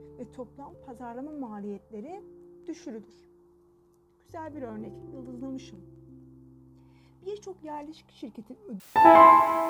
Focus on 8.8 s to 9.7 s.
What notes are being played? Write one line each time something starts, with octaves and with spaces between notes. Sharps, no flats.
A5
E4 G#5
C6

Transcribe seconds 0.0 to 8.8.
ve toplam pazarlama maliyetleri düşürülür. Güzel bir örnek, yıldızlamışım. Birçok yerleşik şirketin